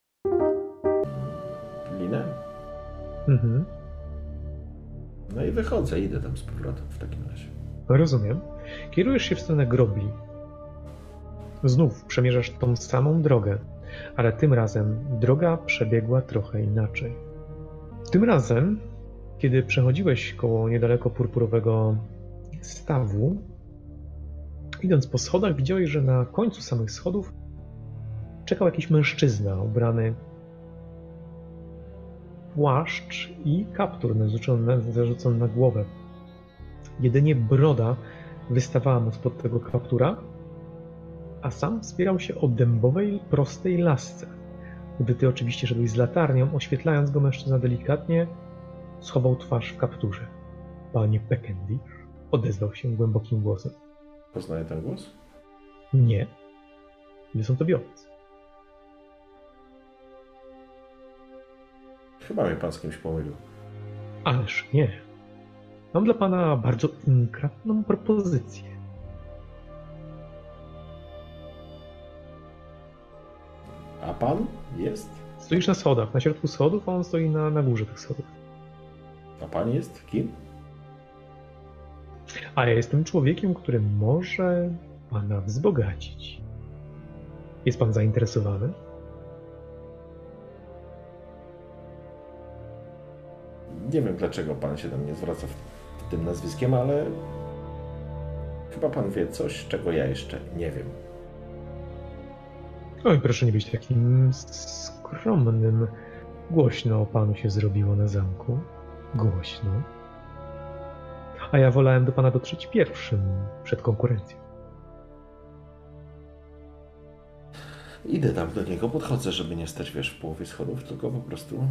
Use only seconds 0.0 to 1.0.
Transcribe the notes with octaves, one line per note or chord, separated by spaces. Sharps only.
G4
F4
D#4 G4
D#4 G4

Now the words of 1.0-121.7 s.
linę. Mhm. No i wychodzę, idę tam z powrotem w takim razie. Rozumiem. Kierujesz się w stronę grobli. Znów przemierzasz tą samą drogę, ale tym razem droga przebiegła trochę inaczej. Tym razem, kiedy przechodziłeś koło niedaleko purpurowego stawu, idąc po schodach, widziałeś, że na końcu samych schodów czekał jakiś mężczyzna ubrany w płaszcz i kaptur zarzucony na głowę. Jedynie broda wystawała mu spod tego kaptura, a sam wspierał się o dębowej, prostej lasce. Gdy ty oczywiście szedłeś z latarnią, oświetlając go mężczyzna delikatnie, schował twarz w kapturze. Panie Peckendish odezwał się głębokim głosem. Poznaję ten głos? Nie. Nie są to biowiec. Chyba mnie pan z kimś pomylił. Ależ nie. Mam dla pana bardzo inkratną propozycję. A pan jest? Stoisz na schodach, na środku schodów, a on stoi na, na górze tych schodów. A pan jest kim? A ja jestem człowiekiem, który może pana wzbogacić. Jest pan zainteresowany? Nie wiem dlaczego pan się do mnie zwraca w, tym nazwiskiem, ale chyba pan wie coś, czego ja jeszcze nie wiem. Oj, proszę nie być takim skromnym. Głośno o panu się zrobiło na zamku. Głośno. A ja wolałem do pana dotrzeć pierwszym, przed konkurencją. Idę tam do niego, podchodzę, żeby nie stać, wiesz, w połowie schodów, tylko po prostu